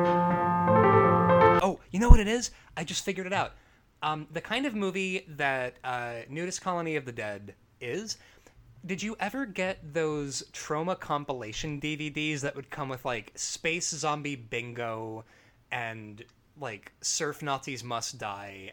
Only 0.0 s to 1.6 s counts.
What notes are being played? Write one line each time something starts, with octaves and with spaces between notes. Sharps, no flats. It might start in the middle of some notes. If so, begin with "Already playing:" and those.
Already playing: F3 C5
F3
A2 C5
A4
G4
A4
F3
C5
F3 A4